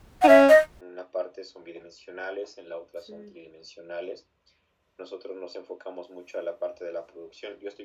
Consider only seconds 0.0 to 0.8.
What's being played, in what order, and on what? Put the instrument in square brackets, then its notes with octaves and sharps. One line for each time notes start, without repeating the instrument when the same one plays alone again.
[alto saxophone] D#4 [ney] F#5
[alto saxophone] C#4 [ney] E5
[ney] D#5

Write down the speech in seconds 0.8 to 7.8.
una parte son bidimensionales, en la otra son tridimensionales. Nosotros nos enfocamos mucho a la parte de la producción. Yo estoy